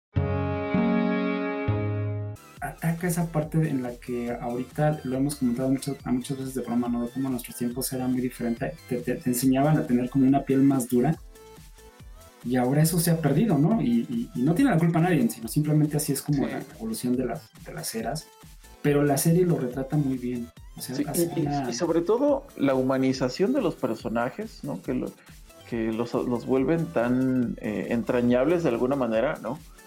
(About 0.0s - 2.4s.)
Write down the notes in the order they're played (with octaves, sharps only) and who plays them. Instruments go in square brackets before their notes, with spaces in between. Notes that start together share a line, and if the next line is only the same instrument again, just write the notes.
[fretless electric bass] F#2 C#3 [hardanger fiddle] G#3 C#4
[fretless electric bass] F#3 A#3
G#2